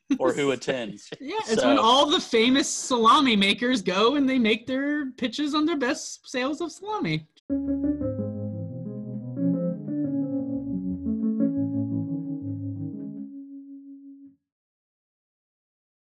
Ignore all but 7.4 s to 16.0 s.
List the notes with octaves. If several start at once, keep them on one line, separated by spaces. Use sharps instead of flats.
D2 C#4
D2 C#4
D2 D4
G#2 C4
G#3
G#2
E3
B2
G#3
B2
B2
F3 C#4
G#3 C4
D3
D3 D4
A#2 C#4
C4
A#2
C2
F#3
E2
A3
A3
E3 C#4
A2
A2
E3
D#3
D#3
G#2
G#2
D#3
G#3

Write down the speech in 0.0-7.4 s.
or who attends. Yeah, it's So- when all the famous salami makers go and they make their pitches on their best sales of salami.